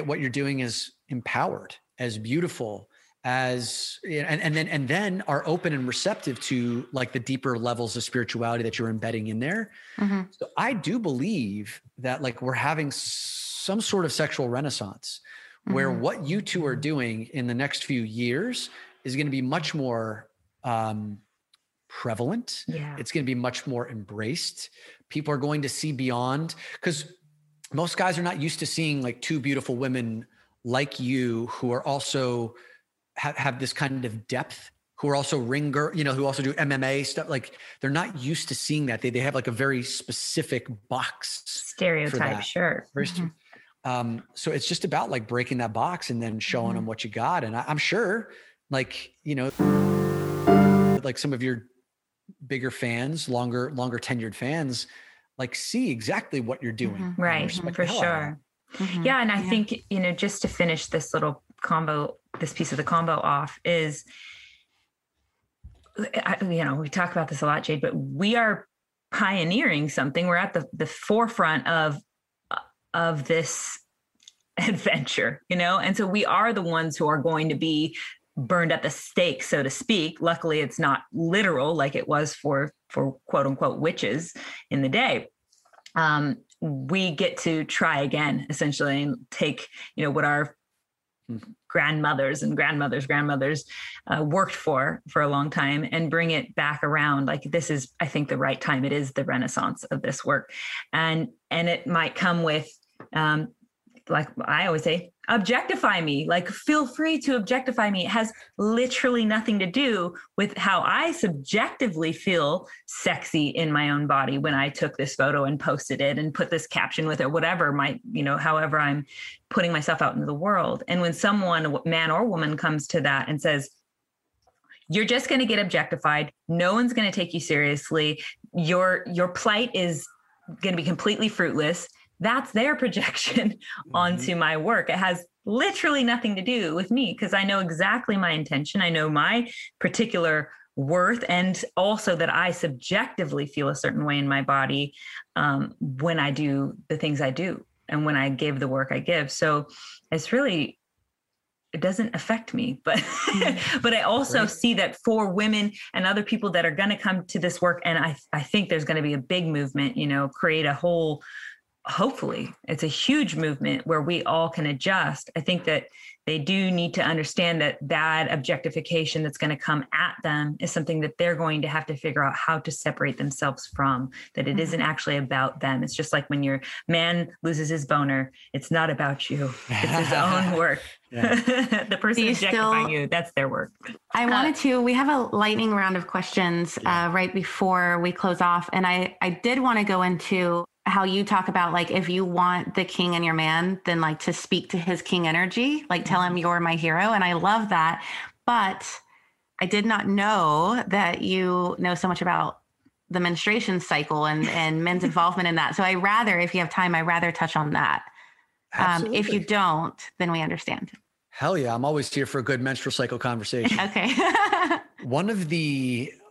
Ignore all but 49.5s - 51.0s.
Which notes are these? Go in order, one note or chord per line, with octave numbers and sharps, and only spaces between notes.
G2 D3 F3
G2 D3 G3 F5